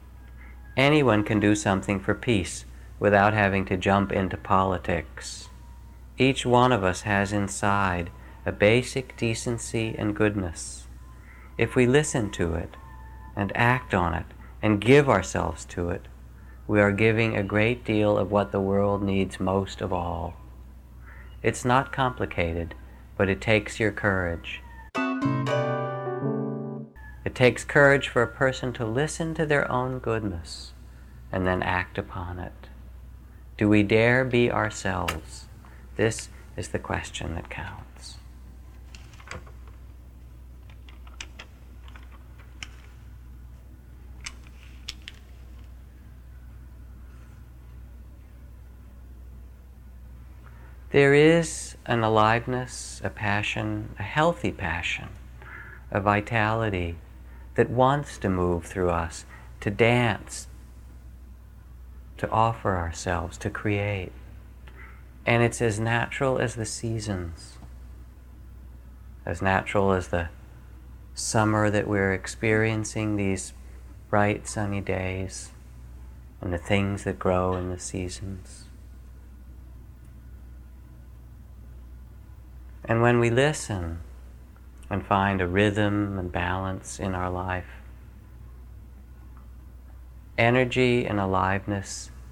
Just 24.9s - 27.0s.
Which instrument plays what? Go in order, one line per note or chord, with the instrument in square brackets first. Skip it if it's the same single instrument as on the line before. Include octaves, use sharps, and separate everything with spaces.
[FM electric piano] C4 D#6 F#6 [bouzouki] F#4 E5 A5
[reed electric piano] A2 C6 [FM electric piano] C3 C#4 [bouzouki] D#4 E4
[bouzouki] B2 G4 D5 [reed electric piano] A4 D#5
[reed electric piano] F#4
C#3 A3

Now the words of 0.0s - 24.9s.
Anyone can do something for peace without having to jump into politics. Each one of us has inside a basic decency and goodness. If we listen to it and act on it and give ourselves to it, we are giving a great deal of what the world needs most of all. It's not complicated, but it takes your courage.